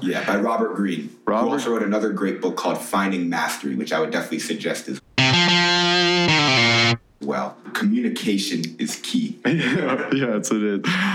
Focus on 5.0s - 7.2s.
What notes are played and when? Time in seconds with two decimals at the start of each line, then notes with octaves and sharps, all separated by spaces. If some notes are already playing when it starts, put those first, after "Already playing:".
5.19 C3
5.33 F3
5.48 F3
6.28 D#3
6.39 D3
6.48 C3
6.57 A#2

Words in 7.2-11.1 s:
well. Communication is key. yeah, yes, it is.